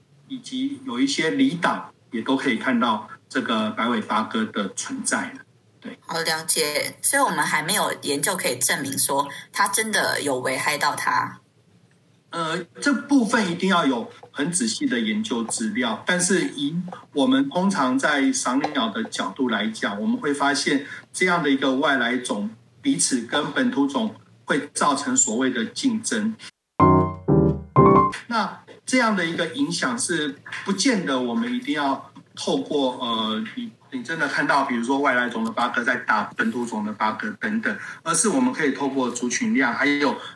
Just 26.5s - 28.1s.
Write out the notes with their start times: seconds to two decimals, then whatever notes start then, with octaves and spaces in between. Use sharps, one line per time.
26.80 F#2 D#3 F#3 C6
27.28 D#2 C#3 E3 G3
27.76 D2 C3 E3 G3 C6
27.86 C#6
27.95 C6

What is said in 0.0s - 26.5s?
以及有一些离岛也都可以看到这个白尾八哥的存在对，好了解，所以我们还没有研究可以证明说它真的有危害到它。呃，这部分一定要有很仔细的研究资料，但是以我们通常在赏鸟的角度来讲，我们会发现这样的一个外来种彼此跟本土种会造成所谓的竞争。